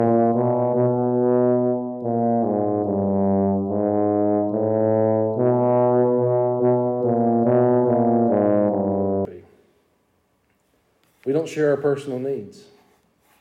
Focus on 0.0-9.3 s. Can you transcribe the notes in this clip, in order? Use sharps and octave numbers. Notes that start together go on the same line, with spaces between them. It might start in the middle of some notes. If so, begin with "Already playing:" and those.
Already playing: A#2
B2
B2
A#2
G#2
G2
G#2
A2
B2
B2
B2
A#2
B2
A#2
G#2
G2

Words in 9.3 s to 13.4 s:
be. We don't share our personal needs.